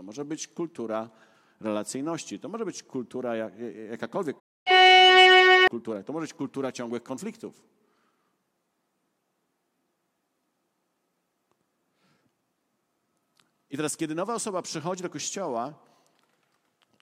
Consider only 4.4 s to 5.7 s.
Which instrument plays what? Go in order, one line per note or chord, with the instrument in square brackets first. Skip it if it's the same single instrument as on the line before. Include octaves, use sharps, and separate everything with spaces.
[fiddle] F#4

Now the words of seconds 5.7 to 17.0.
kultura. To może być kultura ciągłych konfliktów. I teraz, kiedy nowa osoba przychodzi do kościoła,